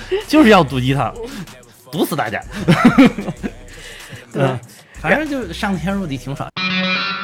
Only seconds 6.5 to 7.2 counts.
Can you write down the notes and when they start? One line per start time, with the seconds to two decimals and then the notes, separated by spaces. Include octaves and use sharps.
6.57 F#3
6.70 F#3
6.83 F#3
6.95 G3